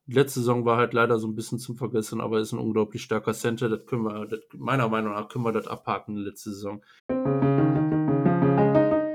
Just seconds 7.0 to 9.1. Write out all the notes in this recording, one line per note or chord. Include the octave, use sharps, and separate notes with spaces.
C4
C#3
C#3
D#3
D#3
D#3
C#3
F3
C#3
G#3
D#4
D#4